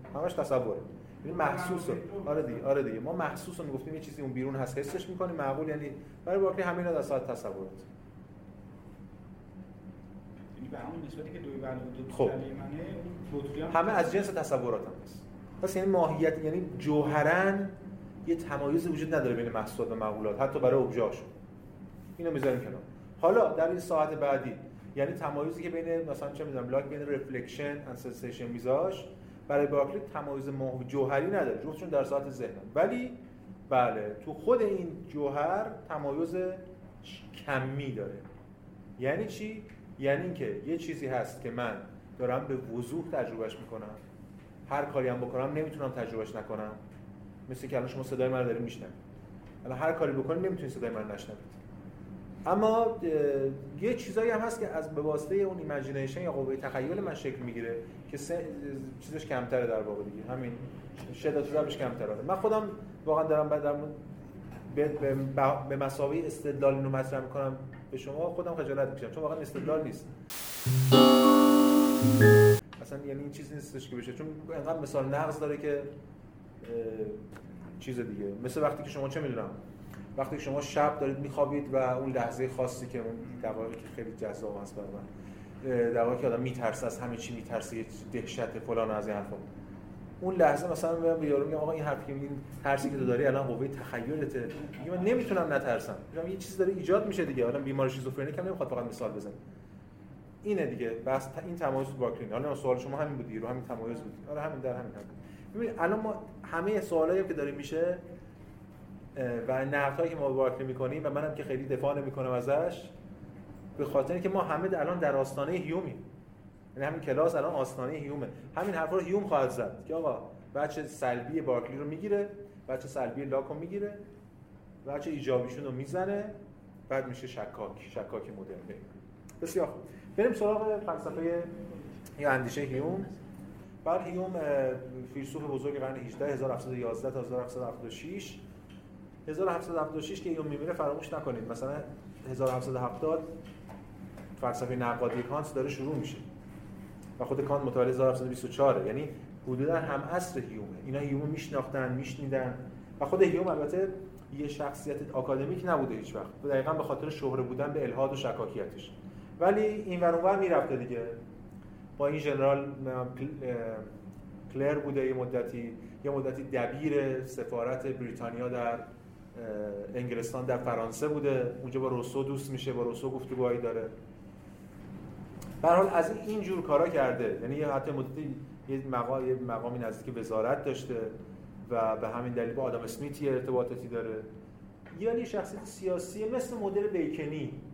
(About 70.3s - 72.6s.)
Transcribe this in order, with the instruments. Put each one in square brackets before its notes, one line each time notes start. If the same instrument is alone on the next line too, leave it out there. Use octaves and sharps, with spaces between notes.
[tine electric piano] C3
[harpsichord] C3 [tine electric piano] B3 D#4 [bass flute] C#4
[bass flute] D4 [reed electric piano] C#6
[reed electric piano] A2 C4 C#4
[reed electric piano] A2 G#6 A6 [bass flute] G#4